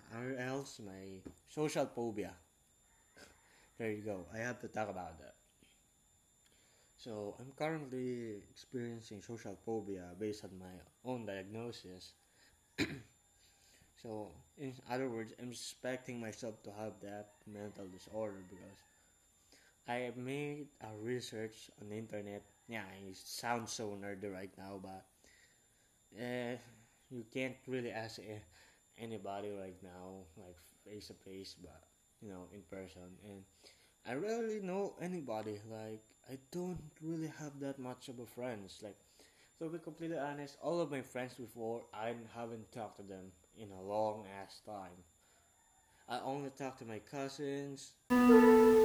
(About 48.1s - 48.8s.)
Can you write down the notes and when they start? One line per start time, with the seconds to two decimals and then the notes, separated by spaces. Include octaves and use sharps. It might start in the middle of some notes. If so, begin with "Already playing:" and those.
Already playing: B3
48.28 A#4
48.33 A4